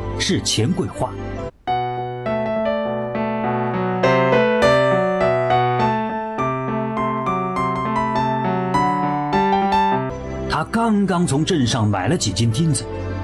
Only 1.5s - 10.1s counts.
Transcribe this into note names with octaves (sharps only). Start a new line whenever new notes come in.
B2 F#5
B2
A3 E5
E5
A3
D5
B2
A3
B2
F#3
C3 C5
A3 B4
C3 D5
F#3
B2 E5
B2 F#5
A3 A5
A3
C3 D6
A3
C3 C6
F#3 D6
C3 C6
C6
A3
B5
C3 A5
F#3
D3 B5
D3
G3 A5
G5
G3
A5
C3